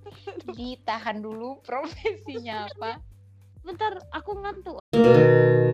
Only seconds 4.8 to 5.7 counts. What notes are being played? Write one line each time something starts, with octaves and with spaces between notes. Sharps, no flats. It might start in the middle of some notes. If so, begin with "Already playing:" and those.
A#3
B2
D#3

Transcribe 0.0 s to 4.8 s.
Ditahan dulu profesinya apa? Bentar, aku ngantuk.